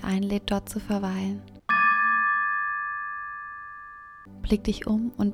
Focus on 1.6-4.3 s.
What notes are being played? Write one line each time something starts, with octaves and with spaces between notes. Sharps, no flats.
D6 G#6 A6 D#7